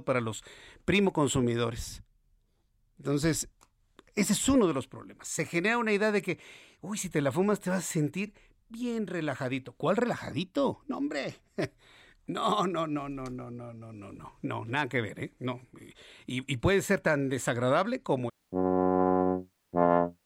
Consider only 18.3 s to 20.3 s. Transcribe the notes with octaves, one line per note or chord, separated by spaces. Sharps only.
F#2
F2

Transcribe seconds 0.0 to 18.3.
para los primo consumidores. Entonces, ese es uno de los problemas. Se genera una idea de que, uy, si te la fumas te vas a sentir bien relajadito. ¿Cuál relajadito? No, hombre. No, no, no, no, no, no, no, no, no, no, nada que ver, ¿eh? No. Y, puede ser tan desagradable como